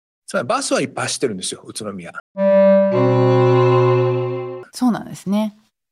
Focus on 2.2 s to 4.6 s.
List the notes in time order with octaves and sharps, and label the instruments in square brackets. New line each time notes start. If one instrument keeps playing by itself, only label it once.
[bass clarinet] G3
[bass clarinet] B2 [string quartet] C4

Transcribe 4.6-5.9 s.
そうなんですね。